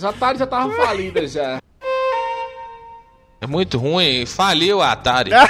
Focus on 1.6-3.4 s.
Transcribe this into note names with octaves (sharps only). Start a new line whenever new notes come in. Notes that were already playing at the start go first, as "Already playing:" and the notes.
C5
A#4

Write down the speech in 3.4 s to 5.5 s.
É muito ruim. Faliu a Atari.